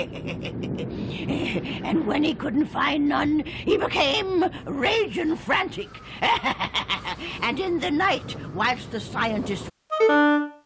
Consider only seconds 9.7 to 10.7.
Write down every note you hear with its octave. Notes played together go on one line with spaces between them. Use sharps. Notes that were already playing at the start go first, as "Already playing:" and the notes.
D#5
A4
D4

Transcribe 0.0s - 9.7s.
and when he couldn't find none, he became raging frantic. and in the night, whilst the scientist